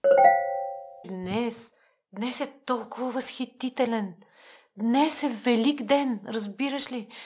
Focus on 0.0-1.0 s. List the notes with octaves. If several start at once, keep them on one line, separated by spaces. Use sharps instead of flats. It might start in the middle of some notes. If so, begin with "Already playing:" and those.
C#5
C5
G5
F5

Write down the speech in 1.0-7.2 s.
днес. Днес е толкова възхитителен. Днес е велик ден, разбираш ли?